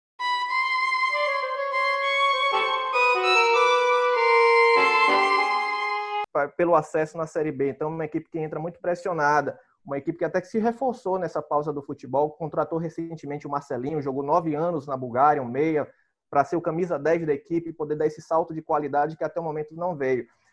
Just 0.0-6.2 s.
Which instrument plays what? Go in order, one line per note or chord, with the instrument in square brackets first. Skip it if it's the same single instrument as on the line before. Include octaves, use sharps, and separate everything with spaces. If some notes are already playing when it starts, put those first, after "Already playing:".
[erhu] B5
C6
[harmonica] D5
C#5
C5
C#5
[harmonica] C#5 [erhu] C6
[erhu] C#6
[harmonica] C5
C#5
G4 A4 C5
[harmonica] B4 [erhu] D#6
[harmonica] F#4
[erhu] E6
[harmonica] A#4
[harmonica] B4 [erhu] D6
[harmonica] A#4 [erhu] C6
[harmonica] C#4 F#4 A4
B3 D4 G4
G#4